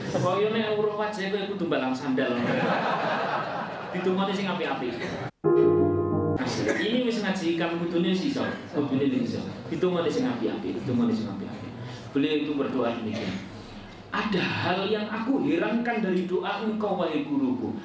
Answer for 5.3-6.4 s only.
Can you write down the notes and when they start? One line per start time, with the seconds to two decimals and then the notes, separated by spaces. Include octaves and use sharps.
5.44 D#3 F4 G#4
5.62 G2
5.79 G2
5.96 G2
6.12 D#3